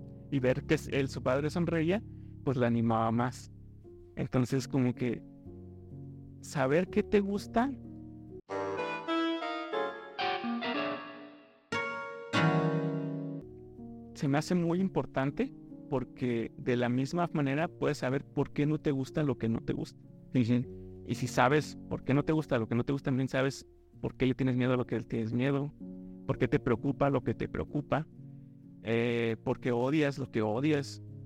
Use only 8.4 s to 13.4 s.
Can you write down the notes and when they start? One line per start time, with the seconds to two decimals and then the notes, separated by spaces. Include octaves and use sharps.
8.49 G2 D#3
8.77 E3 A3 D4 B4
9.08 E4
9.42 D#4 A#4 D#5 F5
9.72 D2 F#3 C#4 F4 G#4 A4
10.19 F4 G4 C#5 F#5 G5
10.44 A#3
10.62 B3 A#4 E5 F5
10.74 D4 G#4 C#5 E5
11.72 A#4 C#5
12.33 D#3 E3 F#3 G3 C#4 D#4